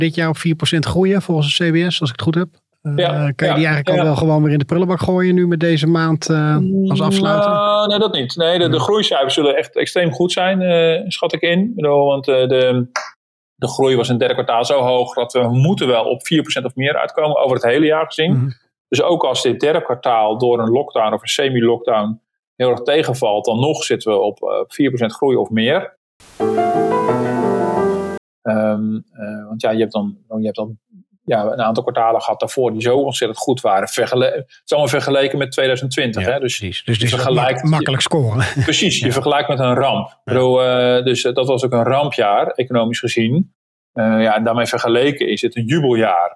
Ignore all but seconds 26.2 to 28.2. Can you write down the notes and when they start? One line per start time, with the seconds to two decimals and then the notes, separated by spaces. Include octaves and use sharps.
26.40 A2 G4 G5
26.57 F4 F5
26.74 E3 A3 G4 G5
26.91 B4 B5
27.08 B2 A4 A5
27.25 B3 B4
27.36 F4
27.42 G3 A3 G4
27.59 F3 F4
27.76 F2 G3 G4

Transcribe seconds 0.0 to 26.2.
dit jaar op 4% groeien volgens de CBS, als ik het goed heb. Ja, uh, kan je ja, die eigenlijk ja. al wel gewoon weer in de prullenbak gooien nu met deze maand uh, als afsluiter? Nou, nee, dat niet. Nee, de, de groeicijfers zullen echt extreem goed zijn, uh, schat ik in. Want de, de groei was in het derde kwartaal zo hoog dat we moeten wel op 4% of meer uitkomen over het hele jaar gezien. Mhm. Dus ook als dit derde kwartaal door een lockdown of een semi-lockdown heel erg tegenvalt, dan nog zitten we op 4% groei of meer.